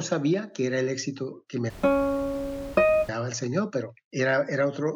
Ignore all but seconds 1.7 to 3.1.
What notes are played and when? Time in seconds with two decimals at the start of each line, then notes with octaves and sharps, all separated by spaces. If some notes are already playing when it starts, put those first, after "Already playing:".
1.83 C#4
2.77 D#5